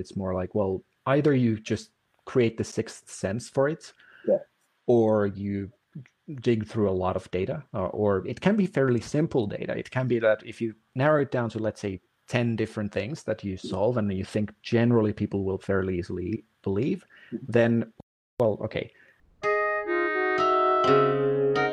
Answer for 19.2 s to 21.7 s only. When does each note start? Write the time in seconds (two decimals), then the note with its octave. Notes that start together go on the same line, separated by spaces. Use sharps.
19.43 G#4 D#5
19.87 D#4 F4
20.14 F#4
20.38 D#4 E5 A#5
20.84 C#3 C4
21.55 D#4 A#4 F#5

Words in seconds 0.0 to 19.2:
It's more like, well, either you just create the sixth sense for it, Yeah. or you dig through a lot of data, or, or it can be fairly simple data. It can be that if you narrow it down to, let's say, 10 different things that you solve and you think generally people will fairly easily believe, mm-hmm. then, well, okay,